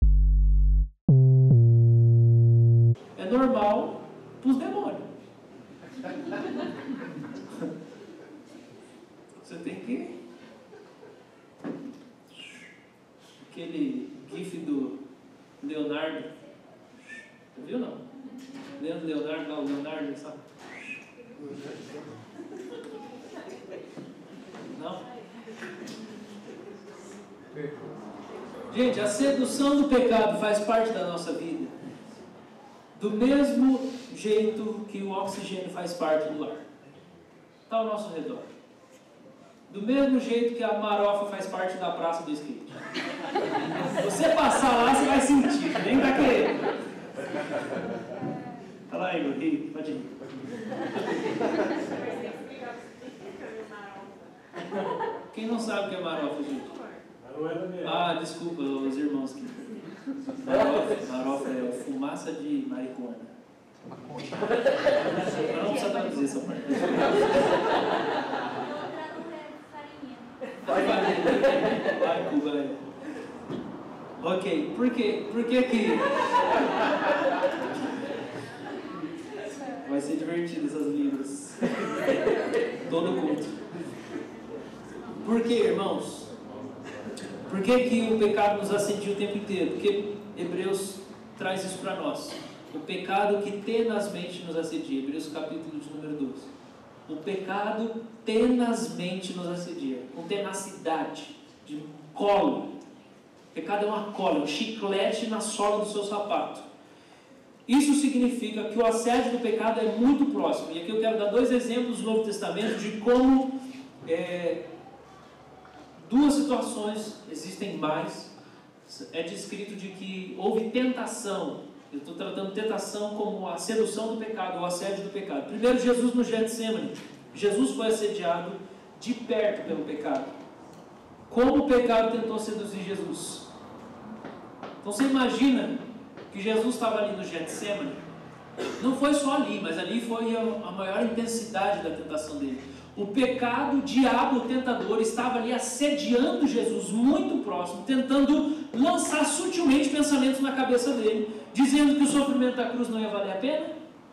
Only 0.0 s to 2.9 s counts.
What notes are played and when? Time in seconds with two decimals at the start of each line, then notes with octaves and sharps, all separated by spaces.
0.02 G1
1.09 C3
1.51 A#2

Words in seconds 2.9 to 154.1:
É normal para os demônios. Você tem que. Aquele gif do Leonardo. Viu não? Leandro Leonardo, não, Leonardo, sabe? Não? Gente, a sedução do pecado faz parte da nossa vida. Do mesmo jeito que o oxigênio faz parte do ar. Está ao nosso redor. Do mesmo jeito que a marofa faz parte da praça do skate. Você passar lá, você vai sentir, nem vai querer. Fala aí, meu pode ir. Não sabe o que é marofa, gente? Ah, desculpa, os irmãos aqui. Marofa, marofa é fumaça de marihuana. Não precisa traduzir essa parte. Vai, vai. Ok, por quê? Por que que... Vai ser divertido essas línguas. Todo culto. Por que, irmãos? Por que, que o pecado nos assedia o tempo inteiro? Porque Hebreus traz isso para nós. O pecado que tenazmente nos assedia. Hebreus capítulo de número 12. O pecado tenazmente nos assedia. Com tenacidade. De colo. O pecado é uma cola, um chiclete na sola do seu sapato. Isso significa que o assédio do pecado é muito próximo. E aqui eu quero dar dois exemplos do Novo Testamento de como é, duas situações, existem mais, é descrito de que houve tentação. Eu estou tratando tentação como a sedução do pecado, o assédio do pecado. Primeiro, Jesus no Getsemane. Jesus foi assediado de perto pelo pecado. Como o pecado tentou seduzir Jesus? Então você imagina que Jesus estava ali no Getsemane, não foi só ali, mas ali foi a maior intensidade da tentação dele. O pecado, o diabo, o tentador estava ali assediando Jesus muito próximo, tentando lançar sutilmente pensamentos na cabeça dele, dizendo que o sofrimento da cruz não ia valer a pena,